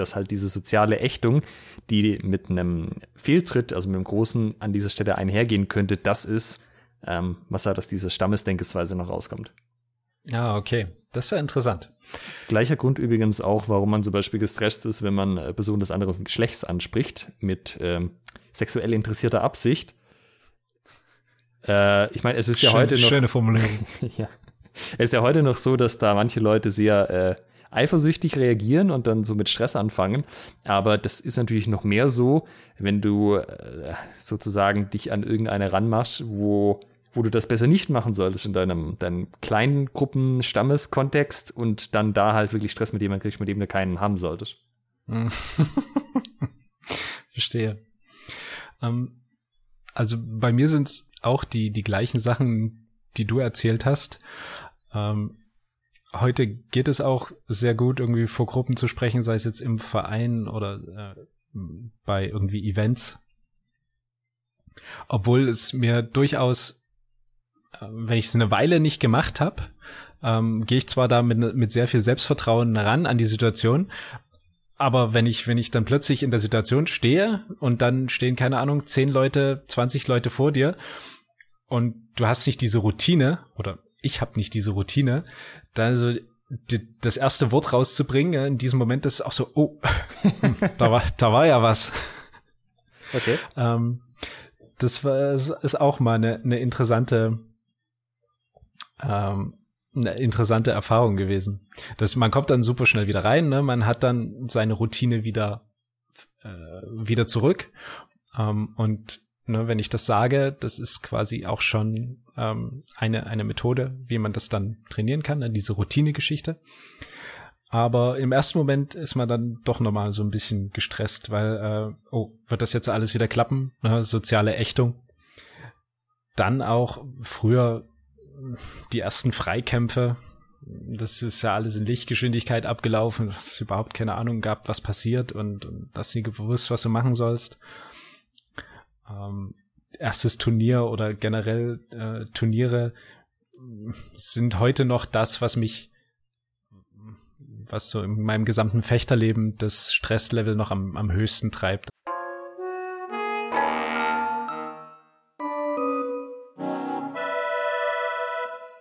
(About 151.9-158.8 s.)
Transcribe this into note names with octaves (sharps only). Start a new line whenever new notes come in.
F3 C#5
F#4
A#3 G#4
D#2 C#4 A4 B4
A5 F6
D#3 E6
D4 D5 B5
C#4 B4 D#6
B2 D#3 F#3 C#4
B4 D5 E5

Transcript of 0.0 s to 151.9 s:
Dass halt diese soziale Ächtung, die mit einem Fehltritt, also mit einem großen an dieser Stelle einhergehen könnte, das ist, ähm, was halt aus dieser Stammesdenkesweise noch rauskommt. Ah, okay. Das ist ja interessant. Gleicher Grund übrigens auch, warum man zum Beispiel gestresst ist, wenn man äh, Personen des anderen Geschlechts anspricht, mit ähm, sexuell interessierter Absicht. Äh, ich meine, es ist ja Schön, heute noch. Schöne Formulierung. ja. Es ist ja heute noch so, dass da manche Leute sehr äh, eifersüchtig reagieren und dann so mit Stress anfangen. Aber das ist natürlich noch mehr so, wenn du äh, sozusagen dich an irgendeine ranmachst, wo wo du das besser nicht machen solltest in deinem, deinem kleinen Gruppen Stammeskontext und dann da halt wirklich Stress mit jemandem kriegst, mit dem du keinen haben solltest. Verstehe. Ähm, also bei mir sind es auch die, die gleichen Sachen, die du erzählt hast. Ähm, heute geht es auch sehr gut, irgendwie vor Gruppen zu sprechen, sei es jetzt im Verein oder äh, bei irgendwie Events. Obwohl es mir durchaus wenn ich es eine Weile nicht gemacht habe, ähm, gehe ich zwar da mit, mit sehr viel Selbstvertrauen ran an die Situation, aber wenn ich, wenn ich dann plötzlich in der Situation stehe und dann stehen, keine Ahnung, zehn Leute, 20 Leute vor dir und du hast nicht diese Routine oder ich habe nicht diese Routine, dann so die, das erste Wort rauszubringen, in diesem Moment ist auch so, oh, da war, da war ja was. Okay. Ähm, das war, ist auch mal eine, eine interessante, ähm, eine interessante Erfahrung gewesen. Das, man kommt dann super schnell wieder rein, ne? man hat dann seine Routine wieder, äh, wieder zurück. Ähm, und ne, wenn ich das sage, das ist quasi auch schon ähm, eine, eine Methode, wie man das dann trainieren kann, ne? diese Routine-Geschichte. Aber im ersten Moment ist man dann doch nochmal so ein bisschen gestresst, weil, äh, oh, wird das jetzt alles wieder klappen? Ne? Soziale Ächtung. Dann auch früher die ersten Freikämpfe. Das ist ja alles in Lichtgeschwindigkeit abgelaufen, dass es überhaupt keine Ahnung gab, was passiert und, und dass nie gewusst, was du machen sollst. Ähm, erstes Turnier oder generell äh, Turniere sind heute noch das, was mich was so in meinem gesamten Fechterleben das Stresslevel noch am, am höchsten treibt.